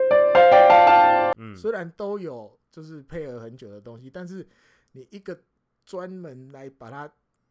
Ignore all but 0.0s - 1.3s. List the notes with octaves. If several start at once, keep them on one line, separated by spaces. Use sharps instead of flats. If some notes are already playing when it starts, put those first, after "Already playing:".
Already playing: C5
D5
C5 F5
D5 G5
F5 A5
F5 A5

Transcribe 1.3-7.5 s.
嗯，虽然都有就是配合很久的东西，但是你一个专门来把它。